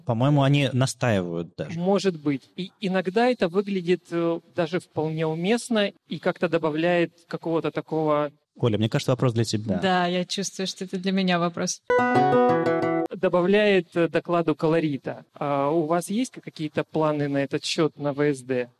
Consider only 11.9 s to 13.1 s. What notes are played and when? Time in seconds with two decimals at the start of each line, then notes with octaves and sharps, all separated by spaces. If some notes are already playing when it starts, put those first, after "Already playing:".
Already playing: B4
11.98 B3
12.15 C#3 F#4
12.32 B3
12.49 E3
12.66 E3
12.82 E3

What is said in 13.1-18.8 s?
добавляет э, докладу колорита. А у вас есть какие-то планы на этот счет на ВСД?